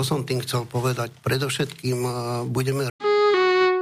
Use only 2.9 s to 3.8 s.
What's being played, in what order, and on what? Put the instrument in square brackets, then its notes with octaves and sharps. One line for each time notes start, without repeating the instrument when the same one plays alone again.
[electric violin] G#4
F#4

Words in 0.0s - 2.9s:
som tým chcel povedať? Predovšetkým budeme